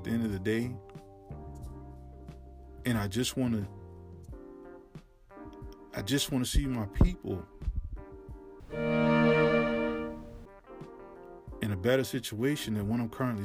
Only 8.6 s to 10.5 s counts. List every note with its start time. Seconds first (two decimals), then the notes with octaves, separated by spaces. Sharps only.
8.74 D#3 A#3 A#4 D5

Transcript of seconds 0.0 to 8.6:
the end of the day. And I just want to I just want to see my people